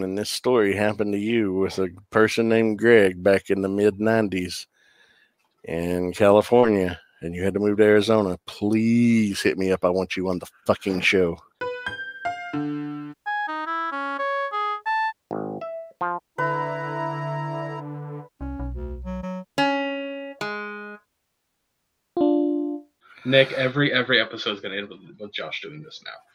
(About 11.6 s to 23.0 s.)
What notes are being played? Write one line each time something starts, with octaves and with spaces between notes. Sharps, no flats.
B4
G6
F5
D3
G#5
D#4
E4
C#4
C#5
G#4
A5
G#1
E5
F3
D3 E4 B4 A#5
C2 C#4
B1
D2
F#3
F#3
C#4
G#3
D4 F4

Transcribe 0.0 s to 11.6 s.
and this story happened to you with a person named Greg back in the mid '90s, in California and you had to move to Arizona, please hit me up. I want you on the fucking show.